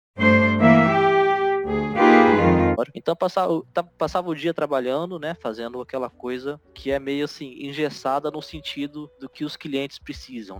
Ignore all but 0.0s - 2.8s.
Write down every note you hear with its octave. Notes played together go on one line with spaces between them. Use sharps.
G2 A3 D4 C5
E3 A#3 E5
G4
D2 G#4
A#3 D#4 F4 G4 G#4 B4
F2 D#3 G#3 F4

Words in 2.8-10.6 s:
Então passava, passava o dia trabalhando, né? Fazendo aquela coisa que é meio assim, engessada no sentido do que os clientes precisam,